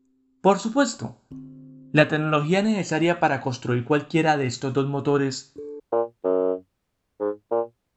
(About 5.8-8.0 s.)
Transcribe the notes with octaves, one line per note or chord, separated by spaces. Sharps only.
A#2
F#2
G#2
A#2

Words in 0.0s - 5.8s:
Por supuesto, la tecnología necesaria para construir cualquiera de estos dos motores